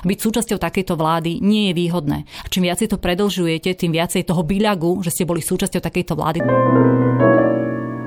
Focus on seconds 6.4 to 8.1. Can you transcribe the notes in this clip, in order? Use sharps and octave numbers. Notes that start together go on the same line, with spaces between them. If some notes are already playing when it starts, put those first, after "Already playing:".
Already playing: B2 G#3 C4 E4 D5
C5
B2 G#3 C4 E4 B4
A#4
B4
B4
D#3 F#3 A#3 C#4 E4 C#5
D5